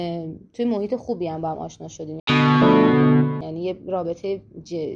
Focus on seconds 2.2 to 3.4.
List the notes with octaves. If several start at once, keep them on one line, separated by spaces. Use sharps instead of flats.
B2 D3
F3 A3 D4 A4
D3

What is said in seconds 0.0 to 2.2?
توی محیط خوبی هم با هم آشنا شدیم.